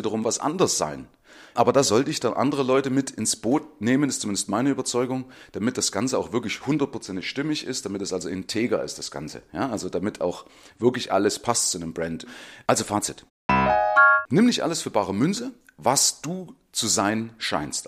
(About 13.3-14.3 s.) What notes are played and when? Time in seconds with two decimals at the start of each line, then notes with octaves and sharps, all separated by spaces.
13.49 C2 B5 E7
13.66 D#5 F#5 G#5
13.96 C#6 F6 G#6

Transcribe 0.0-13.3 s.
wiederum was anderes sein. Aber da sollte ich dann andere Leute mit ins Boot nehmen, ist zumindest meine Überzeugung, damit das Ganze auch wirklich hundertprozentig stimmig ist, damit es also integer ist, das Ganze. Ja, also damit auch wirklich alles passt zu einem Brand. Also Fazit.